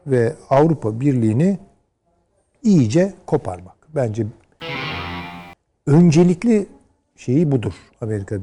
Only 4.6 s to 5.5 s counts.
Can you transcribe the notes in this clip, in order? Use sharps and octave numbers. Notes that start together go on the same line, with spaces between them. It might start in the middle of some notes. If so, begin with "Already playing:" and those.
E3
C#3
C3
D#3
F2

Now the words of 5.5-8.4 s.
öncelikli şeyi budur Amerika